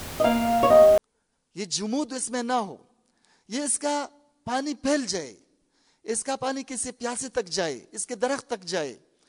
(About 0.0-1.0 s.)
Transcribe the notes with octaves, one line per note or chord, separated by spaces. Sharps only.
D#5
A#3 F5
C#5
G3 D#5